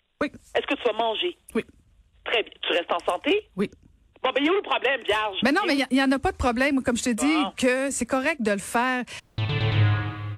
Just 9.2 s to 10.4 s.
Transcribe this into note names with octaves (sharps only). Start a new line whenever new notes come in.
A2
D3
A2
G#2